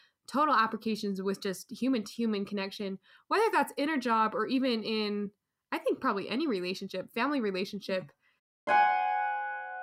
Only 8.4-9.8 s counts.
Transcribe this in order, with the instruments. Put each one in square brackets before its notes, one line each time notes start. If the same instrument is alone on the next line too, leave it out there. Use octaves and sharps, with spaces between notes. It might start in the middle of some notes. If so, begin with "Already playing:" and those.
[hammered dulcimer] C5 F#5 G#5 C6